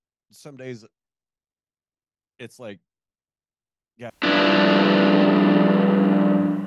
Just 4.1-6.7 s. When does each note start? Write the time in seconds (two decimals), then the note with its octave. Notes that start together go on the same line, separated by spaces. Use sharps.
4.23 G2 F3 D4 E4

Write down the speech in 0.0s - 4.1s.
some days it's like yeah,